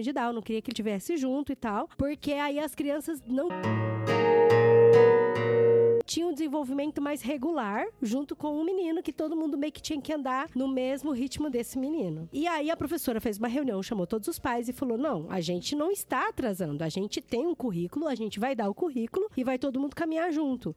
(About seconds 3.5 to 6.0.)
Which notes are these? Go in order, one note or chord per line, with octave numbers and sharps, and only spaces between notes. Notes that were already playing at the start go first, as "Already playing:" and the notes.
Already playing: F#3 D#4
A2
F#3 A#3 D#4 G#4
A#2
F#3 B3
A#2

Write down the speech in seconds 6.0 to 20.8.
tinham desenvolvimento mais regular junto com o menino que todo mundo meio que tinha que andar no mesmo ritmo desse menino. E aí a professora fez uma reunião, chamou todos os pais e falou: não, a gente não está atrasando, a gente tem um currículo, a gente vai dar o currículo e vai todo mundo caminhar junto.